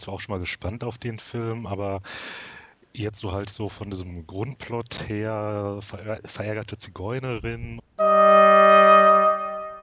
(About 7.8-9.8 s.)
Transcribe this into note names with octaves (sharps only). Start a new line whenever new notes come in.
G3 D#5